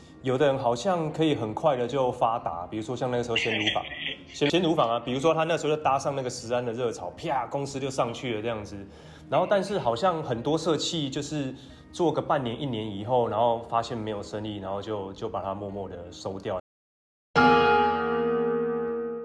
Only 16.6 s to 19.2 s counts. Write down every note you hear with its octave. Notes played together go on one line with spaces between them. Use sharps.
E2 A#3 G#4 F6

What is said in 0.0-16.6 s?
有的人好像可以很快的就发达，比如说像那个时候先乳坊，先先乳坊啊，比如说他那时候就搭上那个食安的热潮，啪，公司就上去了这样子。然后但是好像很多社企就是做个半年一年以后，然后发现没有生意，然后就就把它默默的收掉。